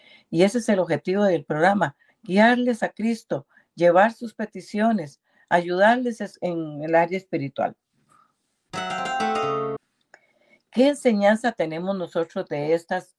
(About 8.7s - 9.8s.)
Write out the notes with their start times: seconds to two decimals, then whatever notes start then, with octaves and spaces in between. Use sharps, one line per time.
8.73 F#3 E5 F#5
8.90 F5 G5
8.98 C4
9.05 F5 G5
9.20 A3 E5 F#5
9.35 D#5 F5
9.42 C#3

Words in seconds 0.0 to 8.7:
Y ese es el objetivo del programa, guiarles a Cristo, llevar sus peticiones, ayudarles en el área espiritual.